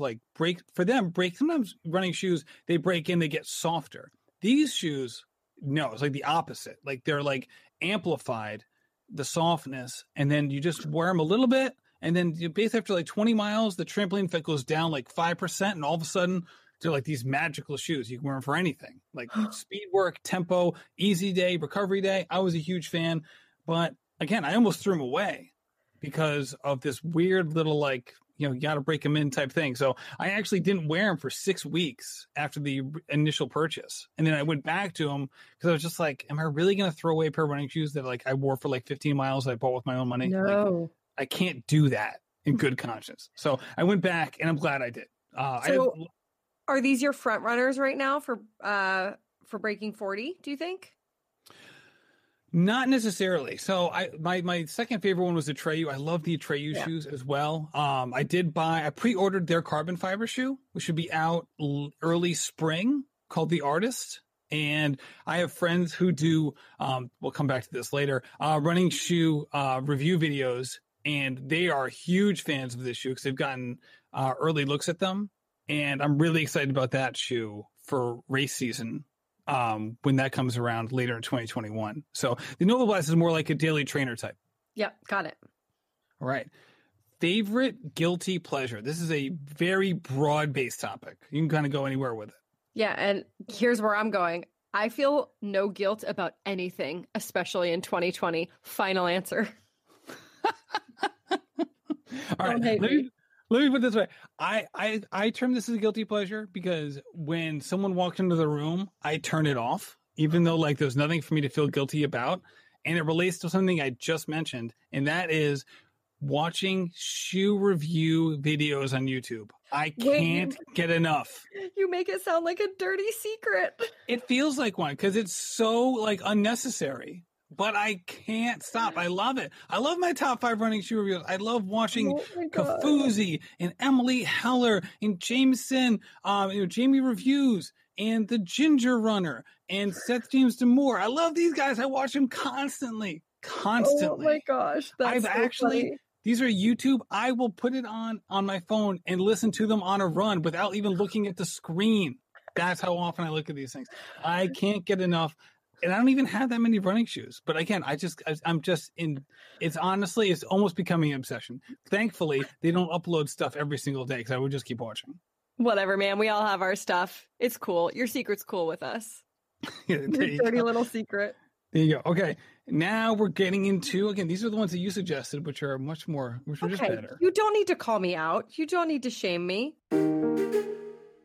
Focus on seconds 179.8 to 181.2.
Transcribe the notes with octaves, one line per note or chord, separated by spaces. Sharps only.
D#3 G4
A#3
G4
G#4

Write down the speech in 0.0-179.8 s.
like break for them, break sometimes running shoes, they break in, they get softer. These shoes, no, it's like the opposite. Like they're like amplified the softness, and then you just wear them a little bit, and then you basically after like 20 miles, the trampoline effect goes down like five percent, and all of a sudden they're like these magical shoes. You can wear them for anything, like speed work, tempo, easy day, recovery day. I was a huge fan, but again, I almost threw them away because of this weird little like you know you got to break them in type thing. So I actually didn't wear them for six weeks after the initial purchase, and then I went back to them because I was just like, "Am I really going to throw away a pair of running shoes that like I wore for like 15 miles that I bought with my own money? Like, I can't do that in good conscience." So I went back, and I'm glad I did. Uh, I So- have, Are these your front runners right now for uh for breaking 40, do you think? Not necessarily. So I my my second favorite one was the Atreyu. I love the Atreyu Yeah. shoes as well. Um, I did buy. I pre-ordered their carbon fiber shoe, which should be out l- early spring, called the Artist. And I have friends who do. Um, we'll come back to this later. Uh, running shoe uh, review videos, and they are huge fans of this shoe because they've gotten uh, early looks at them. And I'm really excited about that shoe for race season um, when that comes around later in 2021. So the Novablast is more like a daily trainer type. Yep, got it. All right. Favorite guilty pleasure. This is a very broad based topic. You can kind of go anywhere with it. Yeah, and here's where I'm going. I feel no guilt about anything, especially in 2020. Final answer. All right. Let me. Let me put it this way. I, I, I term this as a guilty pleasure because when someone walks into the room, I turn it off, even though like there's nothing for me to feel guilty about. And it relates to something I just mentioned, and that is watching shoe review videos on YouTube. I can't get enough. You make it sound like a dirty secret. It feels like one because it's so like unnecessary. But I can't stop. I love it. I love my top five running shoe reviews. I love watching Oh. Kofuzi and Emily Heller and Jameson, um, you know, Jamie reviews and the Ginger Runner and Seth James DeMoor. I love these guys. I watch them constantly, constantly. Oh my gosh. That's I've so actually funny. these are YouTube. I will put it on on my phone and listen to them on a run without even looking at the screen. That's how often I look at these things. I can't get enough. And I don't even have that many running shoes. But again, I just I- I'm just in it's honestly it's almost becoming an obsession. Thankfully, they don't upload stuff every single day cuz I would just keep watching. Whatever, man. We all have our stuff. It's cool. Your secret's cool with us. Your dirty go. little secret. there you go. Okay. Now we're getting into again, these are the ones that you suggested, which are much more which are just Okay. better. You don't need to call me out. You don't need to shame me.